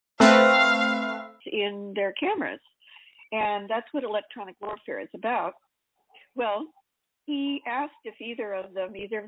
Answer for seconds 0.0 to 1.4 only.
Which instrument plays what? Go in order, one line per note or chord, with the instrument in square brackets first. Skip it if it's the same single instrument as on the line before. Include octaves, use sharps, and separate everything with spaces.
[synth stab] A3 C4 B4 [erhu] F5 [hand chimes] E6